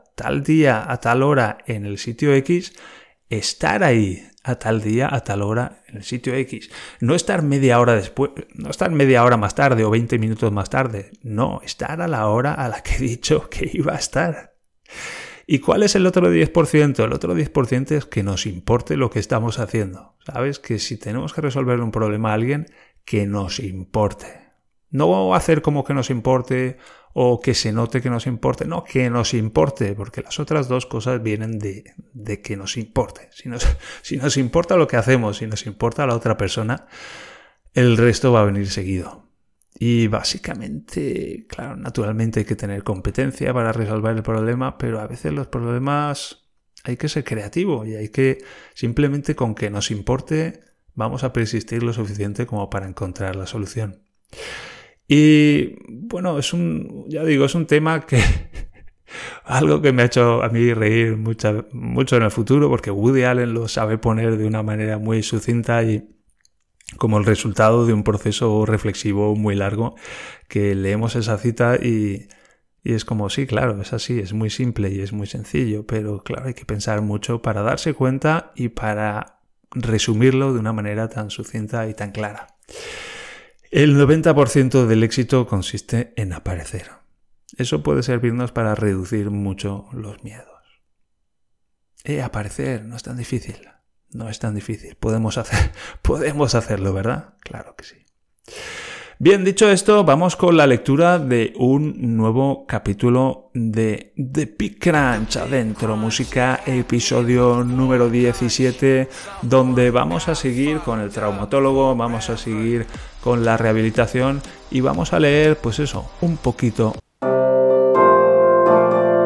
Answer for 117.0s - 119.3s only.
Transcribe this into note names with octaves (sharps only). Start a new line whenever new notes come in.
C3 G3 D5
D5
A#2 F3 A3 C5
A#2 F3 A3 D5
D5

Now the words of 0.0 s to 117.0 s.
tal día, a tal hora en el sitio X, estar ahí a tal día, a tal hora en el sitio X. No estar media hora después, no estar media hora más tarde o 20 minutos más tarde. No, estar a la hora a la que he dicho que iba a estar. ¿Y cuál es el otro 10%? El otro 10% es que nos importe lo que estamos haciendo. ¿Sabes? Que si tenemos que resolver un problema a alguien, que nos importe. No hacer como que nos importe o que se note que nos importe. No, que nos importe, porque las otras dos cosas vienen de, de que nos importe. Si nos, si nos importa lo que hacemos, si nos importa la otra persona, el resto va a venir seguido. Y básicamente, claro, naturalmente hay que tener competencia para resolver el problema, pero a veces los problemas hay que ser creativo y hay que simplemente con que nos importe vamos a persistir lo suficiente como para encontrar la solución. Y bueno, es un, ya digo, es un tema que algo que me ha hecho a mí reír mucho, mucho en el futuro porque Woody Allen lo sabe poner de una manera muy sucinta y como el resultado de un proceso reflexivo muy largo que leemos esa cita y, es como, sí, claro, es así, es muy simple y es muy sencillo, pero claro, hay que pensar mucho para darse cuenta y para resumirlo de una manera tan sucinta y tan clara. El 90% del éxito consiste en aparecer. Eso puede servirnos para reducir mucho los miedos. Eh, aparecer no es tan difícil. No es tan difícil. Podemos, hacer, podemos hacerlo, ¿verdad? Claro que sí. Bien, dicho esto, vamos con la lectura de un nuevo capítulo de The Big Crunch adentro, música, episodio número 17, donde vamos a seguir con el traumatólogo, vamos a seguir con la rehabilitación y vamos a leer, pues eso, un poquito